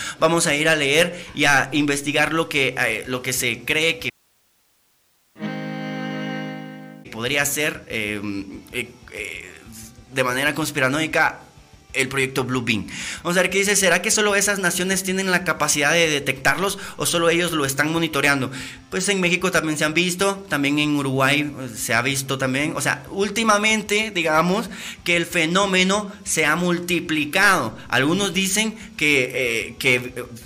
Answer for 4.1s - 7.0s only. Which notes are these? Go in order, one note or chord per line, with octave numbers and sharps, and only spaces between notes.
D#3 G#3 C4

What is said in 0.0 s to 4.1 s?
vamos a ir a leer y a investigar lo que, eh, lo que se cree que